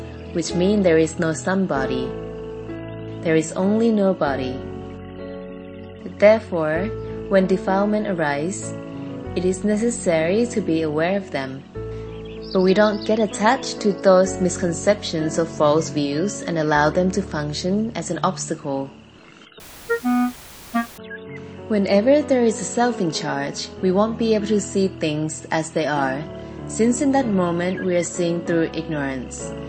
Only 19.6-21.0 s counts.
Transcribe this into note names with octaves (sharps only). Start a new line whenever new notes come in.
A#4
B3
A#3